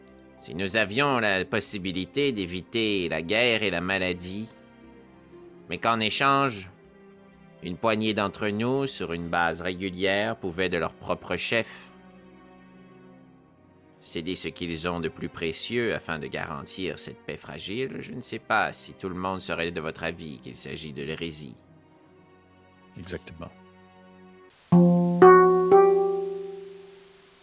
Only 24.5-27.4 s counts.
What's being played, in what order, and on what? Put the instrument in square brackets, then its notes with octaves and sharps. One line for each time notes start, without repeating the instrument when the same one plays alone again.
[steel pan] F3
F#4
G4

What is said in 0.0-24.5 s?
Si nous avions la possibilité d'éviter la guerre et la maladie, mais qu'en échange, une poignée d'entre nous, sur une base régulière, pouvaient de leur propre chef céder ce qu'ils ont de plus précieux afin de garantir cette paix fragile, je ne sais pas si tout le monde serait de votre avis qu'il s'agit de l'hérésie. Exactement.